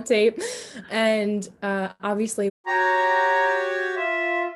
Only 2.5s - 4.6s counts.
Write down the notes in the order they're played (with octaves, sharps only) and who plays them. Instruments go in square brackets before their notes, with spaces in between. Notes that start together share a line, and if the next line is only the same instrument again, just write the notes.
[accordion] F#4 G4 C#5 [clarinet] A#5
[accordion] F4 [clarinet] E5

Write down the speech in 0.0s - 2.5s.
tape and uh, obviously